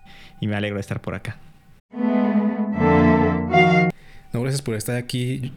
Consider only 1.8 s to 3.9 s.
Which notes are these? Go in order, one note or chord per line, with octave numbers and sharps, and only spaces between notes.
G#3 A3 B3
F2 D3 A#3 C4 A4 E5
D#3 F3 F#4 F5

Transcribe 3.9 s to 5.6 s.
No, gracias por estar aquí.